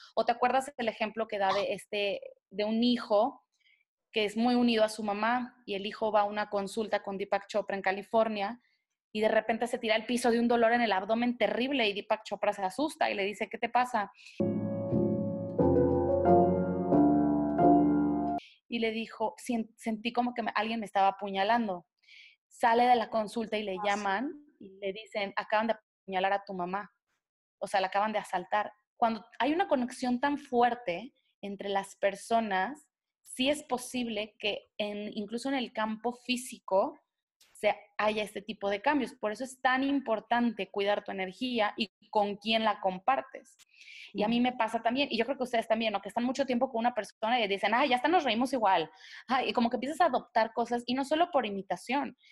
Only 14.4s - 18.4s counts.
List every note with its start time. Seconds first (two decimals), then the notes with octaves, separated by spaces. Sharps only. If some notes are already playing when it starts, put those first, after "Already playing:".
Already playing: A1 G#2 F3 C#5
14.92 A1 G#2 F3
15.58 F1 F2 C#3 F3 B4
15.75 B4
15.92 B4
16.08 C#5
16.25 F#1 F#2 F3 F5
16.92 D2 D3 F3
17.58 D2 D3 F3 F5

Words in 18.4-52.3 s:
Y le dijo, sentí como que alguien me estaba apuñalando. Sale de la consulta y le ah, llaman y le dicen, acaban de apuñalar a tu mamá. O sea, la acaban de asaltar. Cuando hay una conexión tan fuerte entre las personas, sí es posible que en, incluso en el campo físico se haya este tipo de cambios. Por eso es tan importante cuidar tu energía y con quién la compartes. Y a mí me pasa también, y yo creo que ustedes también, ¿no? que están mucho tiempo con una persona y dicen, ah, ya hasta nos reímos igual. y como que empiezas a adoptar cosas, y no solo por imitación,